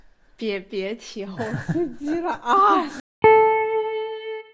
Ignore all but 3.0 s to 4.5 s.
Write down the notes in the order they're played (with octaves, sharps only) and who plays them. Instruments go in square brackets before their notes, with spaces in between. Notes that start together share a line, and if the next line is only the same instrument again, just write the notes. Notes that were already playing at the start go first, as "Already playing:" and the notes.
[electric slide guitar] A4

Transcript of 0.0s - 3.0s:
别别提后四集了啊！